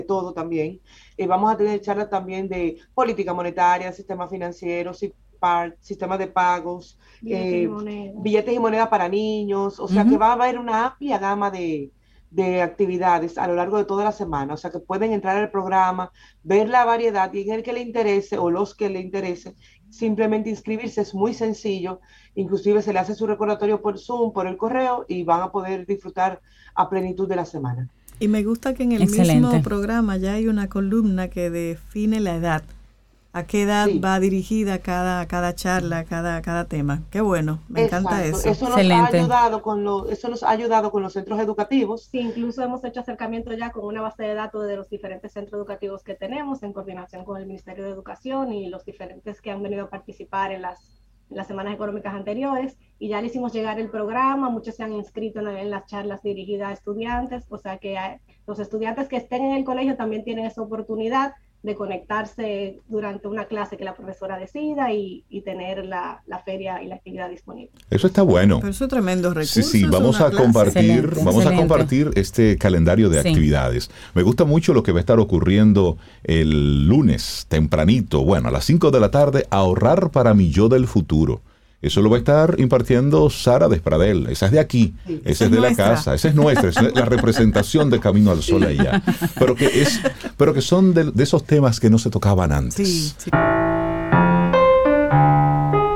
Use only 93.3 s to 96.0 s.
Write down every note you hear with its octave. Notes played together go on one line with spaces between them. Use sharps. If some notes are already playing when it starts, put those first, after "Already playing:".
A1
F2
C5
D4
D2
G#4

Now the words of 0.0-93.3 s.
todo también. Eh, vamos a tener charlas también de política monetaria, sistema financiero, sistemas de pagos, billetes, y, moneda. para niños, o sea que va a haber una amplia gama de, actividades a lo largo de toda la semana, o sea que pueden entrar al programa, ver la variedad y en el que le interese o los que le interese, simplemente inscribirse, es muy sencillo, inclusive se le hace su recordatorio por Zoom, por el correo y van a poder disfrutar a plenitud de la semana. Y me gusta que en el mismo programa ya hay una columna que define la edad a qué edad va dirigida cada, cada charla, cada, cada tema. Qué bueno, me encanta eso. Eso nos, ha ayudado con lo, eso nos ha ayudado con los centros educativos. Sí, incluso hemos hecho acercamiento ya con una base de datos de los diferentes centros educativos que tenemos en coordinación con el Ministerio de Educación y los diferentes que han venido a participar en las, las semanas económicas anteriores. Y ya le hicimos llegar el programa, muchos se han inscrito en, en las charlas dirigidas a estudiantes, o sea que los estudiantes que estén en el colegio también tienen esa oportunidad de conectarse durante una clase que la profesora decida y, tener la, feria y la actividad disponible. Eso está bueno. eso es tremendo recurso. Sí, sí, vamos a compartir, vamos a compartir este calendario de actividades. Me gusta mucho lo que va a estar ocurriendo el lunes tempranito, bueno, a las 5 de la tarde, ahorrar para mi yo del futuro. Eso lo va a estar impartiendo Sara Despradel. Esa es de aquí, esa es de la casa, esa es nuestra, esa es la representación de Camino al Sol allá. Pero que, es, pero que son de, esos temas que no se tocaban antes.